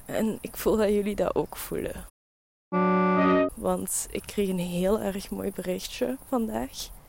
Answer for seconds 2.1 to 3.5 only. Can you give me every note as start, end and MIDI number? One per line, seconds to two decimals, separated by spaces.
2.73 3.33 54
2.73 3.40 62
3.16 3.43 42
3.16 3.43 75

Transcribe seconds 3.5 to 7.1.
Want ik kreeg een heel erg mooi berichtje vandaag.